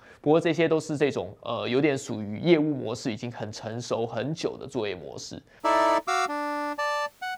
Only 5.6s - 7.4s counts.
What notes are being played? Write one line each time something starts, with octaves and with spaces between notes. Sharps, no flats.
D#4 E4 A4 D5 E5
F#4 F5 D6 E6
D4
D5 A5
F#5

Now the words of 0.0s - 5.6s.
不过这些都是这种呃有点属于业务模式已经很成熟很久的作业模式。